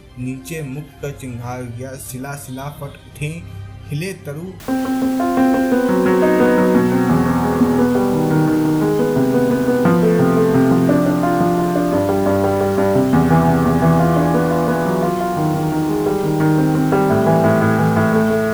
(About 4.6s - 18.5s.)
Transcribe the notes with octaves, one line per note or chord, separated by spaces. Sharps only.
C4
C4
C4
F4
C4
C4
B3
F#3
F#3
D#4
B3
F#3
B2
C4
E2
C4
G#3
B2
B3
G3
D#3
D#3
D#3
D#3
G#3
B3
C3
B3
B3
B3
F3
A3
C3
A3
C3
F3
D4
D4
F4
F3
F4
D4
G2
G3
G2
G3
G3
G2
C3
E2
E3
C3
E2
E3
F4
D4
B3
F4
B3
F#3
F4
F4
D#3
D#3
D#3
G#3
G3
D#3
D#3
C4
C4
G3
A2
E3
A2
A2
E3
A2
A3
A3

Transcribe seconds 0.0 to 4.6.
नीचे मुख कर चिंगार गया सिला सिला फट उठे, हिले तरु